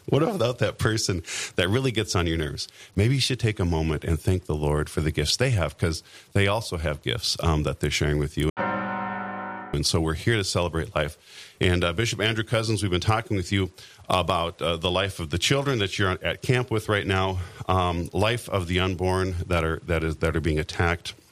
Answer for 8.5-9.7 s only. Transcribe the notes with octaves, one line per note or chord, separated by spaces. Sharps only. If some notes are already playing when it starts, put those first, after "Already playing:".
B1 G#2 G3 C5